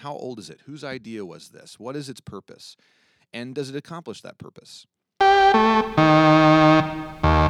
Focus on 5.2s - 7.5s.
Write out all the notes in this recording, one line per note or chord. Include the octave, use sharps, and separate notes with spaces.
G4
A3
D#3
D#2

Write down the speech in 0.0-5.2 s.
How old is it? Whose idea was this? What is its purpose? And does it accomplish that purpose?